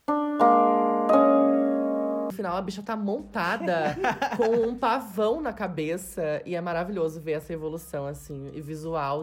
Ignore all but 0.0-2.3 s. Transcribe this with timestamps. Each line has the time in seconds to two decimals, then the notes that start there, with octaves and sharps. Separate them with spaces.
0.08 D4
0.39 G#3 A#3
1.09 C#4 D#5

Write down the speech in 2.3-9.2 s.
final, a bicha tá montada com um pavão na cabeça, e é maravilhoso ver essa evolução, assim, e visual